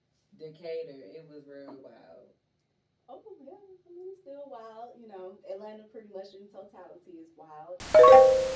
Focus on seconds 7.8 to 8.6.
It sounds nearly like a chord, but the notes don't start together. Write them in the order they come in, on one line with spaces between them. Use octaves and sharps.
D#5 B4 C#6 C5 G5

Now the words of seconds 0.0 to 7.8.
Decatur, it was real wild. Oh yeah, I mean it's still wild. You know, Atlanta pretty much in totality is wild.